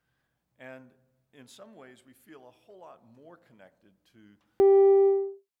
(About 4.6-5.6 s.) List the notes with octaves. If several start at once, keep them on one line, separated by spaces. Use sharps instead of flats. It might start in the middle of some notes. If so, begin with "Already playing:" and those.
Already playing: G4